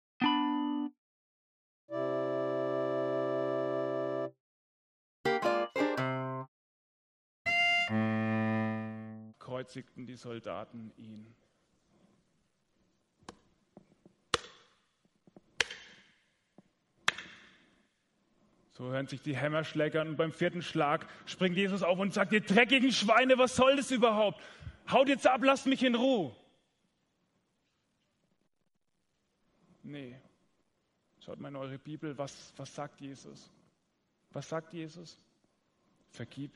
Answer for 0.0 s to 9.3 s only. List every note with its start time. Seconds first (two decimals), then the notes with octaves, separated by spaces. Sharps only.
0.22 B3 D4 B5
1.91 C3 E4 D5
5.25 A#3 G4
5.42 G#3 A#3 F4 D5
5.76 D4 G4 G#4 A#4 C5
5.97 C3 C5
7.46 F5
7.92 A2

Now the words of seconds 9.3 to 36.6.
kreuzigten die Soldaten ihn. So hören sich die Hämmerschläger und beim vierten Schlag springt Jesus auf und sagt, ihr dreckigen Schweine, was soll das überhaupt? Haut jetzt ab, lasst mich in Ruhe. Nee. Schaut mal in eure Bibel, was, was sagt Jesus? Was sagt Jesus? Vergib